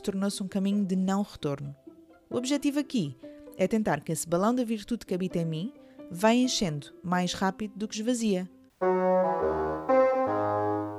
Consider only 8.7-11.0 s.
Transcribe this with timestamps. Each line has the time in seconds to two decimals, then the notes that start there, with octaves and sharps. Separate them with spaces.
8.81 F#3
9.23 E3
9.40 D#2
9.88 C4
10.13 C4
10.26 G#2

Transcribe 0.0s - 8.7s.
tornou-se um caminho de não retorno. O objetivo aqui é tentar que esse balão da virtude que habita em mim vá enchendo mais rápido do que esvazia.